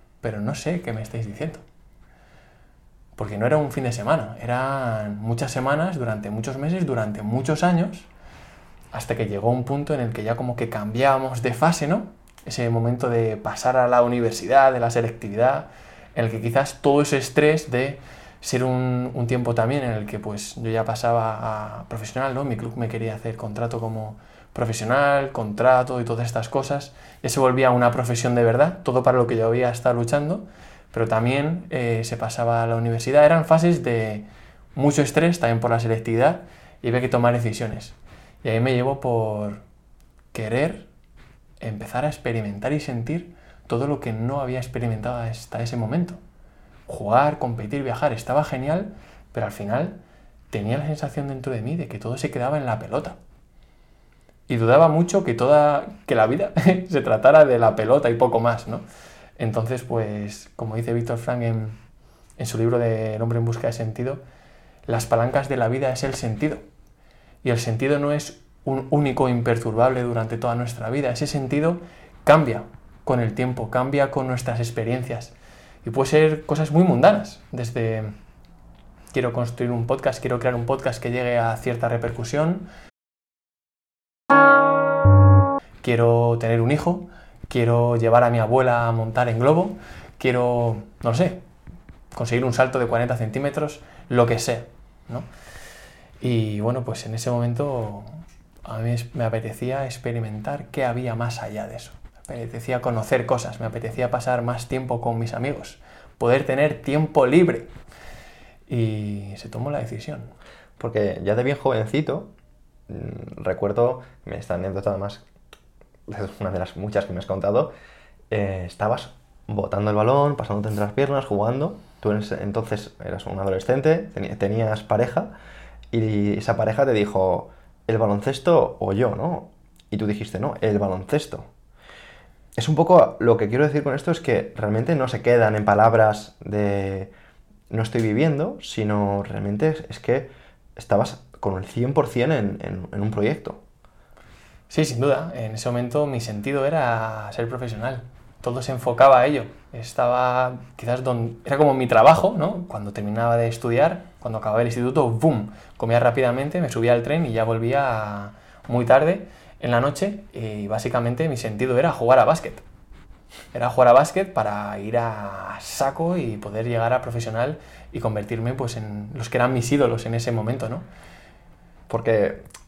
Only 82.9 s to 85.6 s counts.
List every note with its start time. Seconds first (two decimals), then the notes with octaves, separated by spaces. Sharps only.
84.30 D#3 C#4
85.05 G2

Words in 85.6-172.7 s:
quiero tener un hijo, quiero llevar a mi abuela a montar en globo, quiero, no sé, conseguir un salto de 40 centímetros, lo que sea, ¿no? Y bueno, pues en ese momento a mí me apetecía experimentar qué había más allá de eso. Me apetecía conocer cosas, me apetecía pasar más tiempo con mis amigos, poder tener tiempo libre. Y se tomó la decisión. Porque ya de bien jovencito, mm, recuerdo, esta anécdota además una de las muchas que me has contado, eh, estabas botando el balón, pasándote entre las piernas, jugando. Tú entonces eras un adolescente, tenías pareja, y esa pareja te dijo, ¿el baloncesto o yo, no? Y tú dijiste, no, el baloncesto. Es un poco lo que quiero decir con esto es que realmente no se quedan en palabras de no estoy viviendo, sino realmente es, que estabas con el 100% en, en un proyecto. Sí, sin duda. En ese momento mi sentido era ser profesional. Todo se enfocaba a ello. Estaba quizás donde... Era como mi trabajo, ¿no? Cuando terminaba de estudiar, cuando acababa el instituto, ¡boom! Comía rápidamente, me subía al tren y ya volvía muy tarde en la noche y básicamente mi sentido era jugar a básquet. Era jugar a básquet para ir a saco y poder llegar a profesional y convertirme pues en los que eran mis ídolos en ese momento, ¿no? Porque